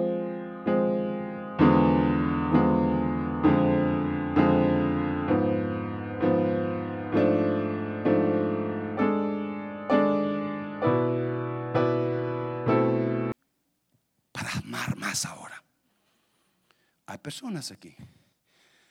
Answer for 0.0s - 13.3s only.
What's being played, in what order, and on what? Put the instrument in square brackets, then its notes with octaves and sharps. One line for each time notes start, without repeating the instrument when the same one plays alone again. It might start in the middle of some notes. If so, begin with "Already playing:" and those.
Already playing: [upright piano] F3 G#3 C4
F3 G#3 C4
E2 D3 F3 G#3 B3
E2 D3 F3 G#3 B3
F2 D3 F3 G#3
F2 D3 F3 G#3
G#2 F3 B3
G#2 F3 B3
G#2 F3 A3 D4
G#2 F3 A3 D4
G#3 D4 A4 D5
G#3 D4 A4 D5
B2 B3 E4 B4 D5
B2 B3 E4 B4 D5
B2 A3 C4 E4 A4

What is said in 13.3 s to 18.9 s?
para amar más ahora. Hay personas aquí